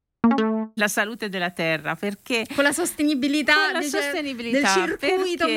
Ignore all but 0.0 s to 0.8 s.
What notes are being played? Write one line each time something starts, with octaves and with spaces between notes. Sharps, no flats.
A#3
C#4
A3